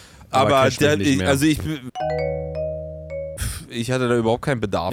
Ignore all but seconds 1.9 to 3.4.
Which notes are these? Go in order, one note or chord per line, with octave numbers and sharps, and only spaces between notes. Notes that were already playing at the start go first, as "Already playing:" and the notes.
F#5
D#2 D#3 D#5
B4
C#5
D#5
C#5